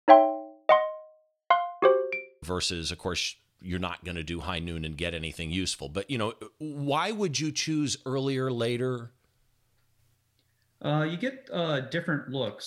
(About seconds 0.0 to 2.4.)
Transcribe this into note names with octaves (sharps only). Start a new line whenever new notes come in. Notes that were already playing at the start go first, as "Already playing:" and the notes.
D#4 C#5 E5 G5 C6
D#5 F#5 C6
F5 C6 F#6
F#4 G4 C5
D7